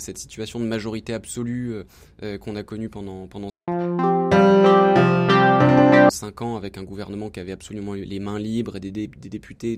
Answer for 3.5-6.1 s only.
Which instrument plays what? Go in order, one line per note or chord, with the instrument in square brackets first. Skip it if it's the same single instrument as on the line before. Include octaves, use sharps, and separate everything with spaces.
[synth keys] F3
C4 G4
[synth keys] F3 [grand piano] G3
[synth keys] C4 G4
[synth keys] C3 [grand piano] F3
[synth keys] G3 C4 G4
[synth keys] C3 [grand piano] D4
[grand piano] C4
D4
[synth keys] G3 C4 G4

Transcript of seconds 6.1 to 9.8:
cinq ans avec un gouvernement qui avait absolument les mains libres et des, des députés